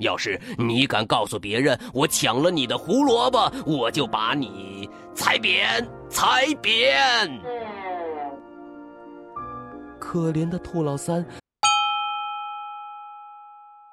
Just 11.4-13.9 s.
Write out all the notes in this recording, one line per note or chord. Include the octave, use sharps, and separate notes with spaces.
G#5 E6 D#7 G7